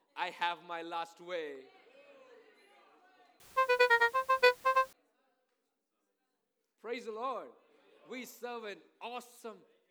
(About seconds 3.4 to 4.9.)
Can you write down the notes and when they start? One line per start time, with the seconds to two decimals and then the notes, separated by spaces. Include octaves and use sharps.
3.57 C5
3.69 B4
3.79 B4
3.90 A#4
4.00 A#4
4.15 C5
4.29 C5
4.43 B4
4.65 C5
4.76 C5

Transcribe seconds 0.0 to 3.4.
I have my last way.